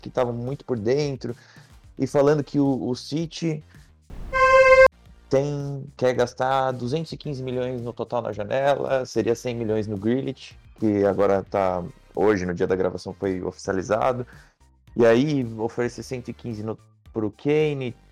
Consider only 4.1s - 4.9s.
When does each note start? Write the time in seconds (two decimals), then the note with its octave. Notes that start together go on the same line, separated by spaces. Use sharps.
4.31 C5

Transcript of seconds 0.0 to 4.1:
que estavam muito por dentro, e falando que o, o City